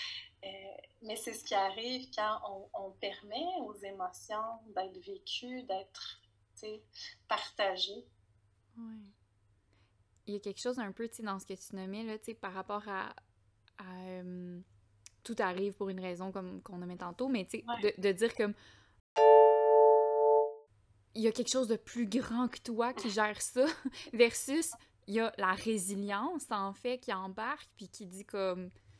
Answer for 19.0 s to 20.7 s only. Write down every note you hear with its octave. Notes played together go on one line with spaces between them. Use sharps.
A4 D5 F5 A5